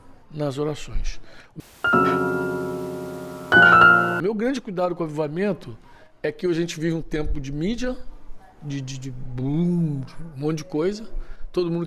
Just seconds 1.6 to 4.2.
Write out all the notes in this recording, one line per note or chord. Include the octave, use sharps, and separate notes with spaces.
F6
F2 C#3 F#3 E6
A#2 F3 F#6
F6
E6
F6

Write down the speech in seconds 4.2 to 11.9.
meu grande cuidado com o avivamento é que hoje a gente vive um tempo de mídia, de, de, de boom, um monte de coisa, todo mundo